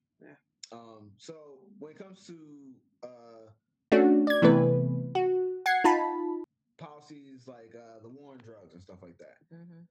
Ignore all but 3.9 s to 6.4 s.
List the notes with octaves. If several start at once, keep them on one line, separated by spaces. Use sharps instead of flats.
A3 C#4 D4 F#4
D5 G#6
C3 E3 A3 B3 B4
F#4
F#5 G#6 C7 C#7
D#4 F4 A5 B5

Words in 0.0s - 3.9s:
uh, Um, so when it comes to uh,